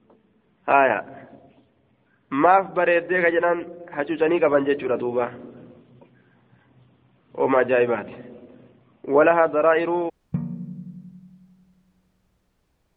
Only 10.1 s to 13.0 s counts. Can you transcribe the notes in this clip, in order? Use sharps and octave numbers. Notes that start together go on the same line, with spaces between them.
D3 F3 F#3 A#3